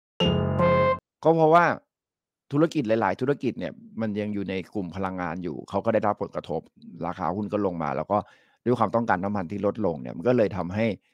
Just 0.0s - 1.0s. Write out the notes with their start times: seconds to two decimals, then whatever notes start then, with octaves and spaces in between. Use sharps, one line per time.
0.20 F#1 F3 G#3 A4 F7
0.59 F3 C5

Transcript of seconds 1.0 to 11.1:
ก็เพราะว่าธุรกิจหลาย ๆ ธุรกิจเนี่ยมันยังอยู่ในกลุ่มพลังงานอยู่ เขาก็ได้รับผลกระทบราคาหุ้นก็ลงมา แล้วก็ด้วยความต้องการน้ำมันที่ลดลงเนี่ยมันก็เลยทำให้